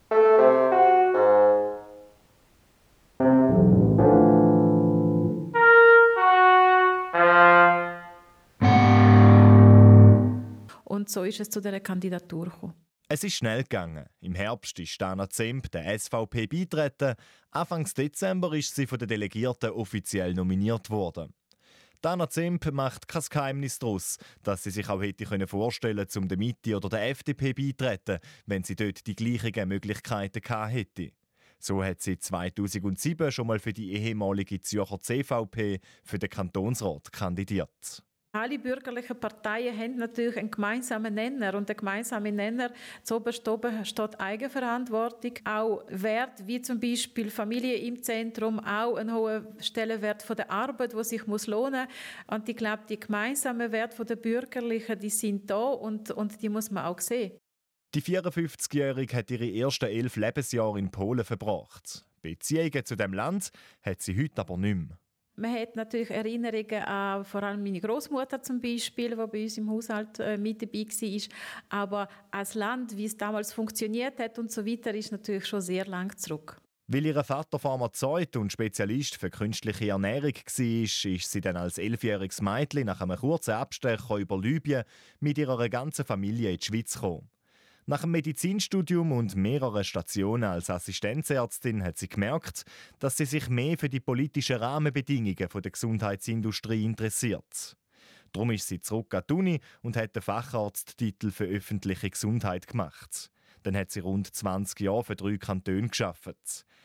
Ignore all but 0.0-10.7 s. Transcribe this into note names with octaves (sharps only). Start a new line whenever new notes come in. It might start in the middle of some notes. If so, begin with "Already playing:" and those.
A3
C3
F#4
G#2
C3
B1 E2
A1
A2 D3 E3 F3
A#4
F#4
F3
G#2 B3 F#5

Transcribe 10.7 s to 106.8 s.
Und so ist es zu der Kandidatur gekommen. Es ist schnell gegangen. Im Herbst ist Dana Zemp der SVP beitreten. Anfangs Dezember ist sie von den Delegierten offiziell nominiert worden. Dana Zemp macht kein Geheimnis daraus, dass sie sich auch hätte vorstellen können, um der Mitte oder der FDP beitreten, wenn sie dort die gleichen Möglichkeiten gehabt hätte. So hat sie 2007 schon mal für die ehemalige Zürcher CVP für den Kantonsrat kandidiert. Alle bürgerlichen Parteien haben natürlich einen gemeinsamen Nenner und der gemeinsame Nenner zuoberst oben steht Eigenverantwortung, auch Wert wie zum Beispiel Familie im Zentrum, auch ein hoher Stellenwert von der Arbeit, wo sich muss lohnen und ich glaube, die gemeinsamen Werte der Bürgerlichen, die sind da und, und die muss man auch sehen. Die 54-Jährige hat ihre ersten elf Lebensjahre in Polen verbracht. Beziehungen zu dem Land hat sie heute aber nicht mehr. Man hat natürlich Erinnerungen an vor allem meine Großmutter zum Beispiel, die bei uns im Haushalt äh, mit dabei war. Aber als Land, wie es damals funktioniert hat und so weiter, ist natürlich schon sehr lang zurück. Weil ihr Vater Pharmazeut und Spezialist für künstliche Ernährung war, ist sie dann als elfjähriges Mädchen nach einem kurzen Abstecher über Libyen mit ihrer ganzen Familie in die Schweiz gekommen. Nach dem Medizinstudium und mehreren Stationen als Assistenzärztin hat sie gemerkt, dass sie sich mehr für die politischen Rahmenbedingungen der Gesundheitsindustrie interessiert. Darum ist sie zurück an die Uni und hat den Facharzttitel für öffentliche Gesundheit gemacht. Dann hat sie rund 20 Jahre für drei Kantone geschafft.